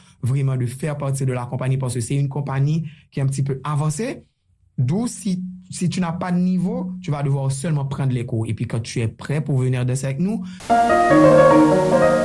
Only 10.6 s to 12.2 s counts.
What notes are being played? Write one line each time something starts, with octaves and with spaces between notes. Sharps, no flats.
A#3 F5
F4 D#5
D#3 C#5
C5
A#3
C#5
D#3 A#4
F#3 A#4
A#3 C5
D#5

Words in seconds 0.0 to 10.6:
vraiment de faire partir de la compagnie? Parce que c'est une compagnie qui est un petit peu avancée. D'où, si tu n'as pas de niveau, tu vas devoir seulement prendre les cours. Et puis, quand tu es prêt pour venir danser avec nous,